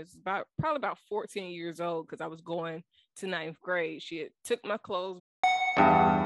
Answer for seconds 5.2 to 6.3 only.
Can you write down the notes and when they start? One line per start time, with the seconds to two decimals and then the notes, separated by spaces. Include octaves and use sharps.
5.44 F#5
5.77 E2 G2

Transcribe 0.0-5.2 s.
It's about probably about 14 years old because I was going to ninth grade. She had took my clothes